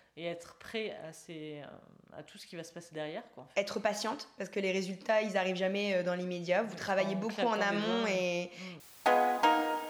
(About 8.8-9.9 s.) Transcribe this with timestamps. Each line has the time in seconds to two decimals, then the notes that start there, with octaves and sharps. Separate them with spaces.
9.06 G#3 B3 F4 G#4
9.43 A#3 D#4 A#4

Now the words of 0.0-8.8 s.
et, et être prêt à, ces, à tout ce qui va se passer derrière quoi en fait. être patiente parce que les résultats ils arrivent jamais euh, dans l'immédiat vous travaillez En beaucoup en amont et, Mm.